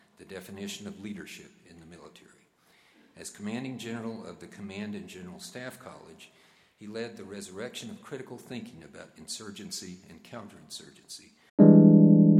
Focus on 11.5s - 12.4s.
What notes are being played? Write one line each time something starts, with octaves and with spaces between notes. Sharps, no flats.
E3 G3 G#3 D4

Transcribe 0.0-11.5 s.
the definition of leadership in the military. As commanding general of the Command and General Staff College, he led the resurrection of critical thinking about insurgency and counterinsurgency,